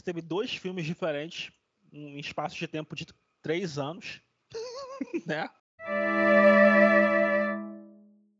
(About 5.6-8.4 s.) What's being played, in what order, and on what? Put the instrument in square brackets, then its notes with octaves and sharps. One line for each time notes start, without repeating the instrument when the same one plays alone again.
[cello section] G#3 E4 D5 E5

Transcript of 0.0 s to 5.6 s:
teve dois filmes diferentes em espaço de tempo de três anos. né?